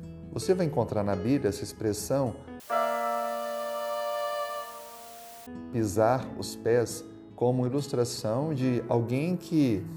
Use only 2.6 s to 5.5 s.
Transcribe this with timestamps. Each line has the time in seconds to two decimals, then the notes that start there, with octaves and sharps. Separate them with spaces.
2.70 A#3 D5 E5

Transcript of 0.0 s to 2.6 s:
Você vai encontrar na Bíblia essa expressão